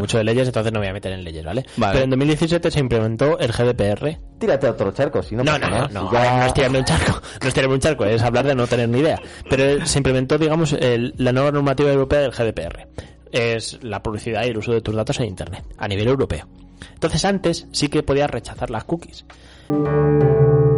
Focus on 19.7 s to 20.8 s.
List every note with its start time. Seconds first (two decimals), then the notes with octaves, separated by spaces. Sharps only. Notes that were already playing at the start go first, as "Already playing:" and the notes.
Already playing: D3 G3
19.85 D2
20.21 C3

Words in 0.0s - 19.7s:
mucho de leyes, entonces no voy a meter en leyes, ¿vale? Vale. Pero en 2017 se implementó el GDPR. Tírate a otro charco, si no No, no, no, no, Si ya- no es tirarme un charco, no es tirarme un charco, es hablar de no tener ni idea. Pero se implementó, digamos, el- la nueva normativa europea del GDPR. Es la publicidad y el uso de tus datos en Internet, a nivel europeo. Entonces antes sí que podías rechazar las cookies.